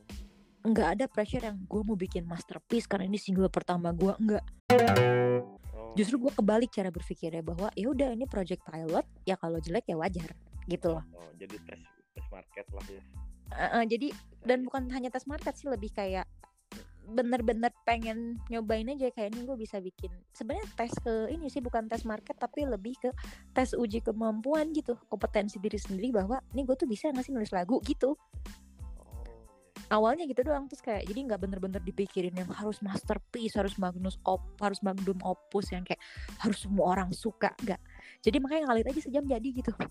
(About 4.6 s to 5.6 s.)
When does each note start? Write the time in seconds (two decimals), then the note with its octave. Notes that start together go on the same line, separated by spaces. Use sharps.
4.70 B3
4.79 A#3
4.87 G2
4.96 B2